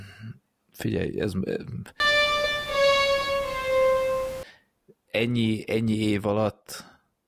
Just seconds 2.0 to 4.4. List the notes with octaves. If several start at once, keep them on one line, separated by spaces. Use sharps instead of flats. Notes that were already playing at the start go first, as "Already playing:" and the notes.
Already playing: D5
C#5
C5